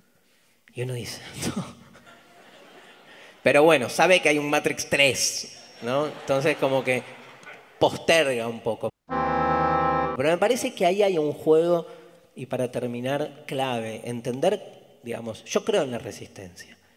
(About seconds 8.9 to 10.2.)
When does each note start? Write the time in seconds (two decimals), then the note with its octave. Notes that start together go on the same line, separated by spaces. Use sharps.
9.10 D#2 E3 C4